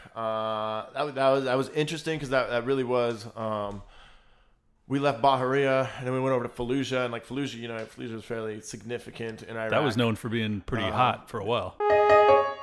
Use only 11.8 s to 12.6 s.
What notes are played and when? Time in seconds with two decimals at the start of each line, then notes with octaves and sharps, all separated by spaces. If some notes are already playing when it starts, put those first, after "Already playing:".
Already playing: G#4
11.90 D#5
12.09 D#5
12.28 C#5